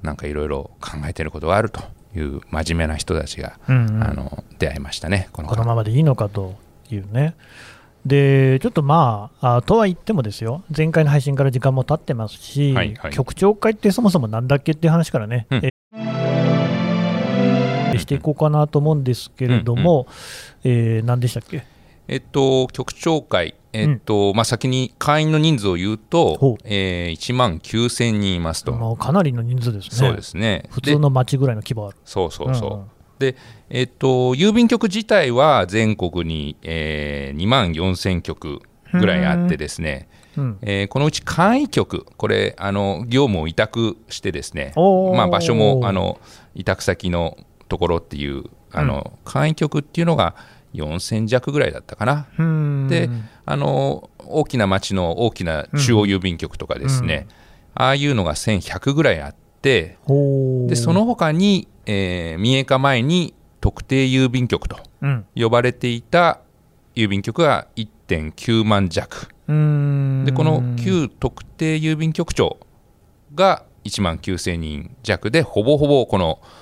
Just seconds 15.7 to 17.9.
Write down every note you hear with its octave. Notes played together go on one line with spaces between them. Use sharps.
C3 E3 A3 E5
D5
A2 F3 A3
D5
C3 G3 B3 E5
F5
D3 F3 A3 F5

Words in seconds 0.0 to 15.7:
なんかいろいろ考えてることがあるという真面目な人たちが、うんうん。あの出会いましたねこのこのままでいいのかというね。で、ちょっとまあ、あとは言ってもですよ、前回の配信から時間も経ってますし、はいはい。局長会ってそもそもなんだっけっていう話からね、うんうんうん。